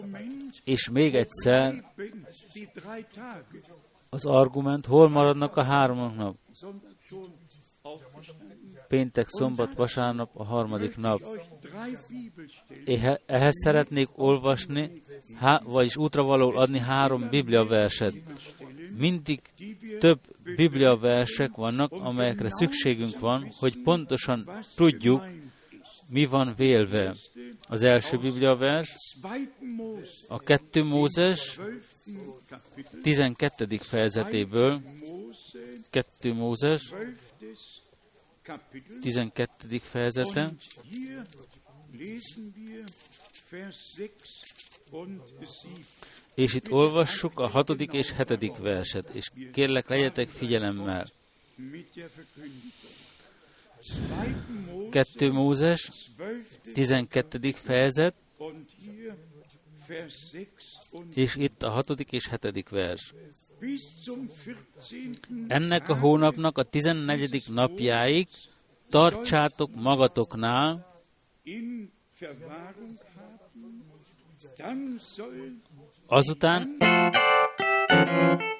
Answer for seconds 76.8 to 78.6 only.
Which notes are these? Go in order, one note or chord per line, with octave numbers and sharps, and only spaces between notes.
F3 A3 F4 F#4 A4
A4 C5 D5 F#5 G5
G4 E5
D#3 F3 C#4 A4 F#5
E3 F3 C#4 F4
A4